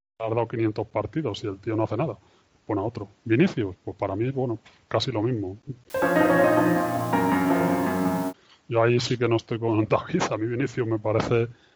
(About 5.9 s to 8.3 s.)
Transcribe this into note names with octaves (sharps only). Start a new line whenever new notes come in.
C5
F3 C#4 C#5
D#4 D#5
F3 C5
C#4 C#5
A#2 D#4 D#5
F3
A#2
A#2
F#2 A#4 A#5
F#2
F3
F#2
F#2
F#2